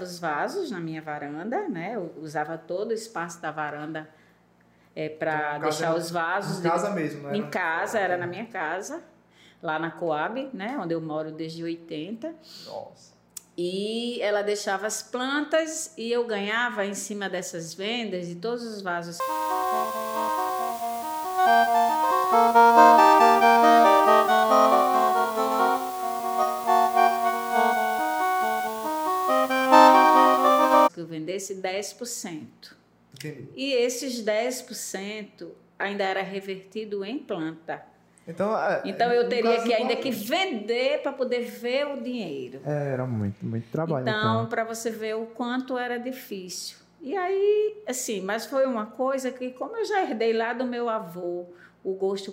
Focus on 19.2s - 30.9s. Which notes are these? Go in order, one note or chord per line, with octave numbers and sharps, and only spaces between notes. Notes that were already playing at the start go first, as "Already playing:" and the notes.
Already playing: C5
D#4
F#4
A3
A3
D#4
F#4
A#3
A#3
D#4
F#4
F#5
A#3 G5
A#3
A5
D#4
C5
F#4
A#3 A4
A#3 A#4
D#4 C5
G4 A5
A#3 A5
A#3 G5
D#4 D#5
G4 D5
A3 D#5
A3 F#5
C4 D#5
F#4 D5
A3 C5
A3 A#4
C4 A4
A4
F#4 A#4
F#4
A#3
F#4
D#5
A#3
F#4 A5
A#3
G5
F#4
F#5
A#3
A3
A3
D#4
F#4
A3
A3
D#4
F#4
C4 D#5
C4 G5
D#4 A5
F#4 G5
C4 D#5
C4
D5
D#4 C5
D5